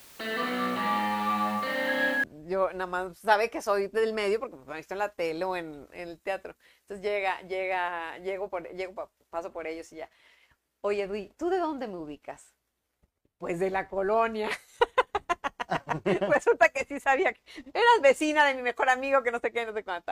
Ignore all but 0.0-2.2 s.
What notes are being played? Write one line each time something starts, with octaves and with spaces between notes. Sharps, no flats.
A3
F#3 B3 D6
G#2 D6
C4 D4
G#6